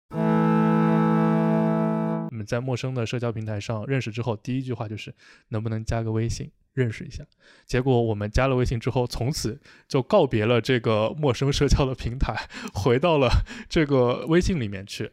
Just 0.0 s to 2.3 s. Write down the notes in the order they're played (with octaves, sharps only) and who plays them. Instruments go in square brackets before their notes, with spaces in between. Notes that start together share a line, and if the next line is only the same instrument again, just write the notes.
[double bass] E3 A3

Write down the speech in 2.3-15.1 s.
我们在陌生的社交平台上认识之后，第一句话就是能不能加个微信认识一下。结果我们加了微信之后，从此就告别了这个陌生社交的平台，回到了这个微信里面去。